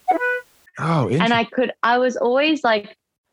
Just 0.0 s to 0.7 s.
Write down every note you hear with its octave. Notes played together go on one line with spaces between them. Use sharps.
F#5
E4
B4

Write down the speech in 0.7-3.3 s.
Oh, and I could, I was always like,